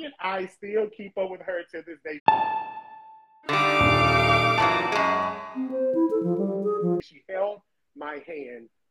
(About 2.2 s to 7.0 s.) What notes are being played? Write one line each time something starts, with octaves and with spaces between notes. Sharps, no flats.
A5
D3 G3 D#4 F5 D6
D#1
A#2 E3 F#3 A5
F#2 G#3
C4
C5
E4
A4
F3
G3
G#4
F3